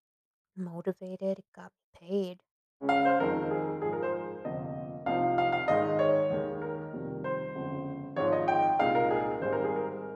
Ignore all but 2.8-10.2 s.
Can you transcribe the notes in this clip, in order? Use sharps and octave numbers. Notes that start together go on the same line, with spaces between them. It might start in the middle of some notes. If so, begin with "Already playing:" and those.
Already playing: C#2 C#3 G#3 C#4
F5
C5
F2 D#3 G#3 D#4 A#4
G#4
G#2 F3 G#3 G#4
A#4
C5
G1 F2 C3 F3 A#3 D#5
C2 C3 F3 C4 D#4 F5
F5
F5
G#2 D#3 G#3 D#4 D#5
C#5
D#2 D#3 G#3
A#4
F2 C3 D#3 G3
C5
G1 F2 C#3 G#3
G#1 G#2 F3 C#5
D#5
G5
C2 A#2 G#3 D#4 F5
A#4
G#4
G#1 G#2 G3 C4 C5
A#4
G#4
A#4